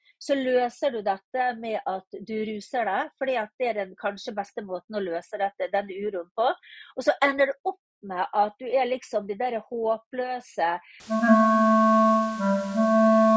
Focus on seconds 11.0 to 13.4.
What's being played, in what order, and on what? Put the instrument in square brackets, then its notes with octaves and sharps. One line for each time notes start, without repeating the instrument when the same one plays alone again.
[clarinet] A3
A#3
A3
G3
A3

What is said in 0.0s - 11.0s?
Så løser du dette med at du ruser deg, fordi det er den kanskje beste måten å løse dette, denne uroen på. Og så ender det opp med at du er liksom de der håpløse